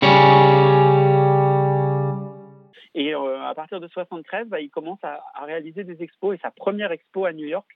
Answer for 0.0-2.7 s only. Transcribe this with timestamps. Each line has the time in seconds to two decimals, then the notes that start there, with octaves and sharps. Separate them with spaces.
0.02 C#3 G3 C#4